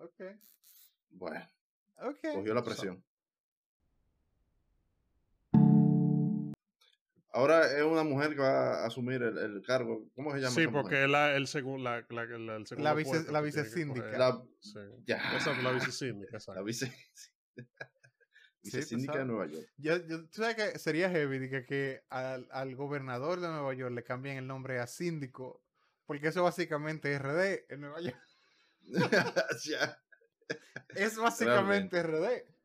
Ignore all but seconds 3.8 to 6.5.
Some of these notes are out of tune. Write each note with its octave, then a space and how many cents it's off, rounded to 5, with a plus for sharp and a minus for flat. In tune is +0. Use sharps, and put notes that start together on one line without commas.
D3 +0 F3 +40 A3 -45